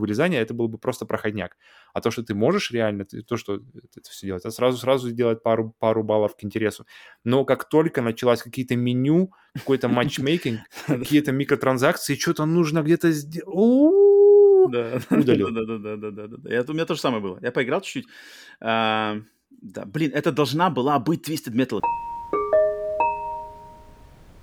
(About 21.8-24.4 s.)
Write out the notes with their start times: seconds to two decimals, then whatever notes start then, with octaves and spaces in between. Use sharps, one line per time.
21.83 A#5
22.33 G#4
22.53 D#5
23.00 A#5